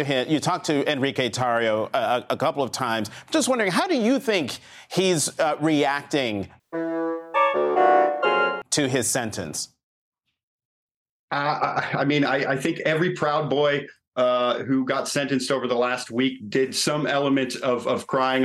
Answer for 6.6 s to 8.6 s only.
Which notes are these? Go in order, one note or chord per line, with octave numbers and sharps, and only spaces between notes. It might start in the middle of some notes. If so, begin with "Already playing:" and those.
E3
C#5 A5 A#5 C#6 D6
D2
E3 G3 A#3 D4 F4 F#4
F2 A#2 F#3 G#4 C6 F6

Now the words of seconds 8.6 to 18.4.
to his sentence? Uh, I mean, I, I, think every Proud Boy uh, who got sentenced over the last week did some element of, of crying